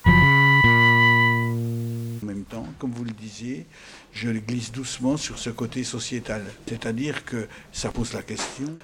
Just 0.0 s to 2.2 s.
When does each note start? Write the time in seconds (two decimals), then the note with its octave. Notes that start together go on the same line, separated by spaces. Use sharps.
0.06 F#1 F3 F#3 B5
0.22 C#3
0.64 A#2